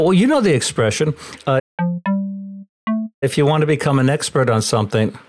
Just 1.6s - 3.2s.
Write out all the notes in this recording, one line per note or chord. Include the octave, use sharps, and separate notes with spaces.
F3
G3
A3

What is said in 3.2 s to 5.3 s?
if you want to become an expert on something,